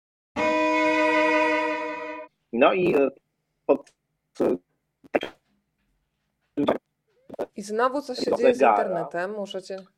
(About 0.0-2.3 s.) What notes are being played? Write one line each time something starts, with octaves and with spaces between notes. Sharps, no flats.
D#4 B4